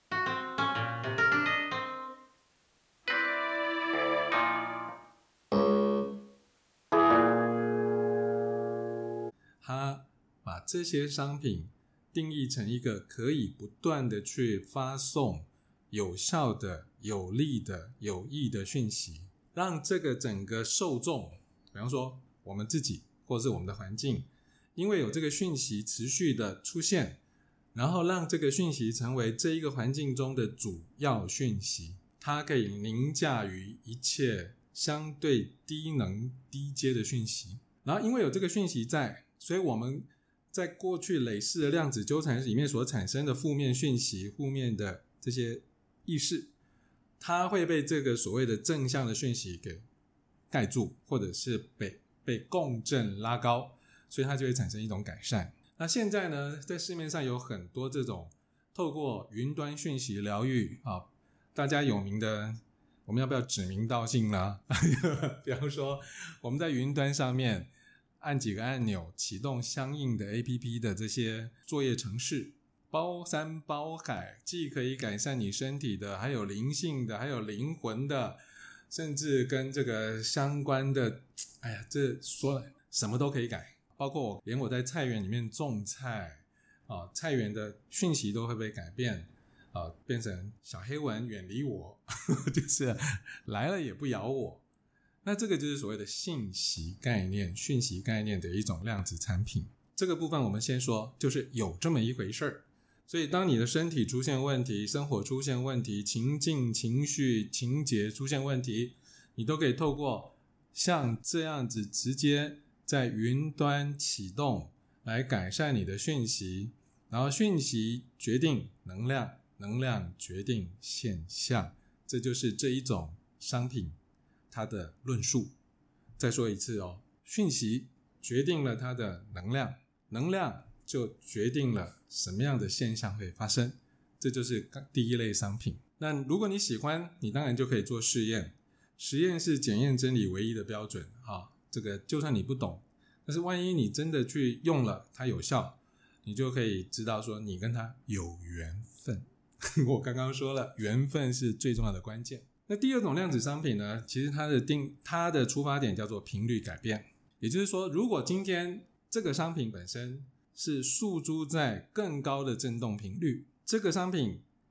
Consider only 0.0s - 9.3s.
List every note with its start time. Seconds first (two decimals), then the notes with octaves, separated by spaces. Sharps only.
0.11 F#4
0.26 C4
0.58 C#4
0.75 A#2
1.03 C3
1.18 A#4
1.32 D4
1.46 D#5
1.71 C4
3.08 C4 E4 B4 D5
3.94 D2
4.32 A#2 F3 D#4
5.52 C#2
6.92 E3 G#4
7.10 A#2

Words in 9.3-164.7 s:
它把这些商品定义成一个可以不断的去发送有效的、有利的、有益的讯息。让这个整个受众，比方说我们自己或者是我们的环境，因为有这个讯息持续的出现，然后让这个讯息成为这一个环境中的主要讯息，它可以凌驾于一切相对低能低阶的讯息。然后因为有这个讯息在，所以我们在过去累世的量子纠缠里面所产生的负面讯息、负面的这些意识。它会被这个所谓的正向的讯息给盖住，或者是被被共振拉高，所以它就会产生一种改善。那现在呢，在市面上有很多这种透过云端讯息疗愈啊，大家有名的，我们要不要指名道姓呢？比方说，我们在云端上面 按几个按钮，启动相应的 A P P 的这些作业程式。包山包海，既可以改善你身体的，还有灵性的，还有灵魂的，甚至跟这个相关的，哎呀，这说了什么都可以改，包括我连我在菜园里面种菜啊，菜园的讯息都会被改变啊，变成小黑蚊远离我，就是来了也不咬我。那这个就是所谓的信息概念、讯息概念的一种量子产品。这个部分我们先说，就是有这么一回事儿。所以，当你的身体出现问题、生活出现问题、情境、情绪、情节出现问题，你都可以透过像这样子直接在云端启动来改善你的讯息，然后讯息决定能量，能量决定现象，这就是这一种商品它的论述。再说一次哦，讯息决定了它的能量，能量就决定了什么样的现象会发生，这就是第一类商品。那如果你喜欢，你当然就可以做试验，实验是检验真理唯一的标准。哈，这个就算你不懂，但是万一你真的去用了，它有效，你就可以知道说你跟它有缘分。我刚刚说了，缘分是最重要的关键。那第二种量子商品呢？其实它的定它的出发点叫做频率改变，也就是说，如果今天这个商品本身是诉诸在更高的振动频率，这个商品